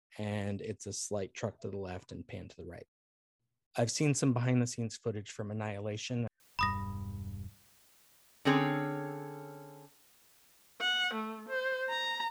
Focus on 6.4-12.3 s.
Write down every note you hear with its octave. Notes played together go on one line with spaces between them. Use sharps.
E1 G2 B5 D#6 A#6
D3 C4 C#4 G#4 C#5
F#5
A3
C5
A#5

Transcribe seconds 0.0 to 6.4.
and it's a slight truck to the left and pan to the right. I've seen some behind the scenes footage from Annihilation.